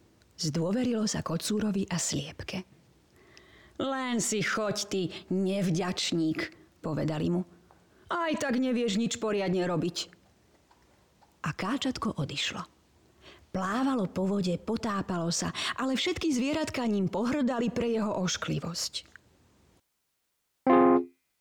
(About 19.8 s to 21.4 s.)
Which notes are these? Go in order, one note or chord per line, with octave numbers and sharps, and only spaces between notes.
C4 F4 G#4